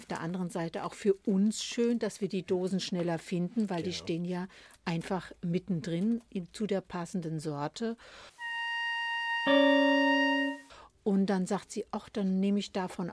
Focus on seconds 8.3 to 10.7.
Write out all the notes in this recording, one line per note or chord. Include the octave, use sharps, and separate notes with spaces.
A#5
C#4 C#5 D5